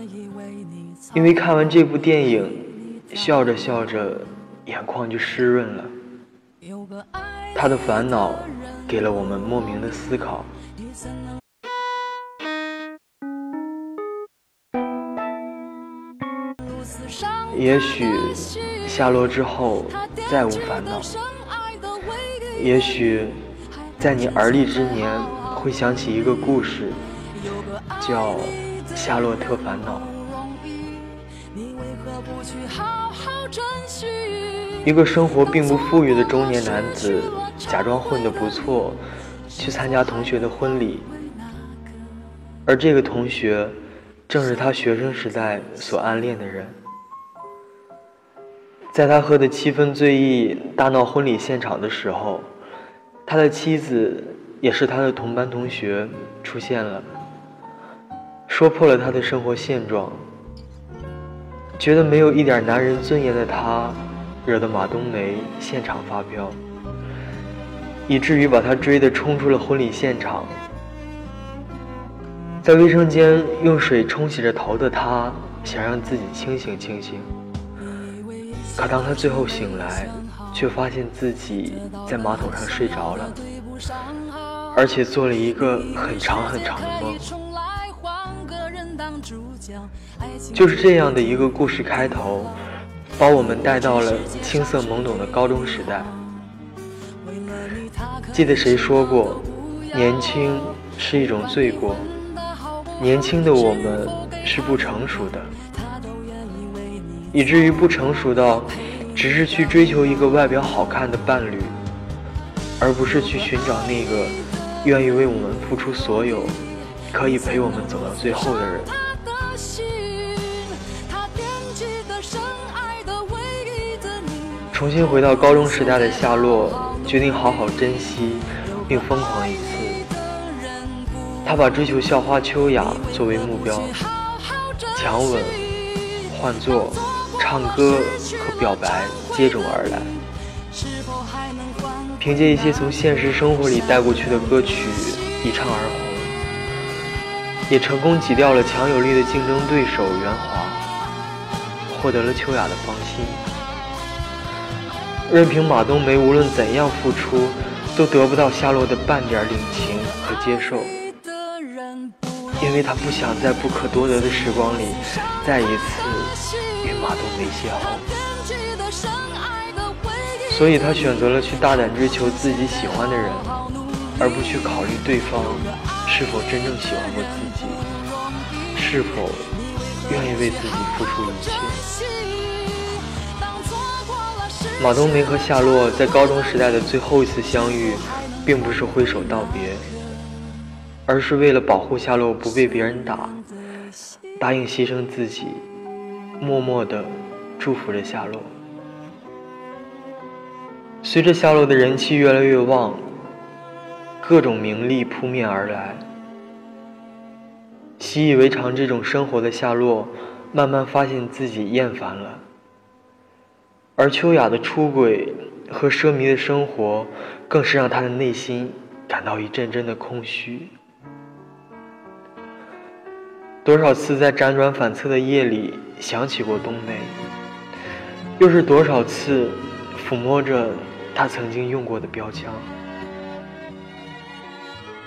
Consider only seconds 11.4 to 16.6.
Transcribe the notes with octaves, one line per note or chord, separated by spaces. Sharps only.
B4
D#4
C#4
D#4
G#4
B3 E4 G5
E5 A5
C4 C#4 C#6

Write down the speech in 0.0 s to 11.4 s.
因为看完这部电影，笑着笑着，眼眶就湿润了。他的烦恼给了我们莫名的思考。